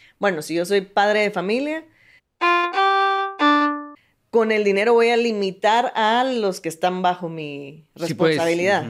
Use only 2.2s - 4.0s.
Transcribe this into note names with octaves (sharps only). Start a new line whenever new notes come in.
F4
G4
D4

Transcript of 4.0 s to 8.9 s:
con el dinero voy a limitar a los que están bajo mi Sí, pues, responsabilidad.